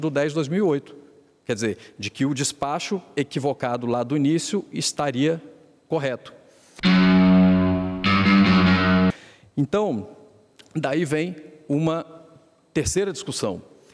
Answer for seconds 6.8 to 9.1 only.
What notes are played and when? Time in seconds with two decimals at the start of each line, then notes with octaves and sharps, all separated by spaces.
6.85 F#2
8.06 G2
8.26 G2
8.46 F#2
8.66 F#2